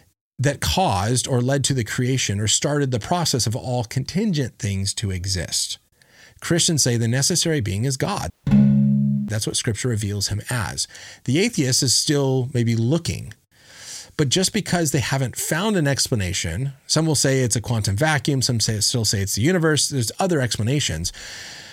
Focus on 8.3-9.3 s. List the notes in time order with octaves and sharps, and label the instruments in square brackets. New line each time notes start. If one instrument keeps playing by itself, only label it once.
[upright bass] C#3 G#3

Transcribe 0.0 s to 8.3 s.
that caused or led to the creation or started the process of all contingent things to exist. Christians say the necessary being is God.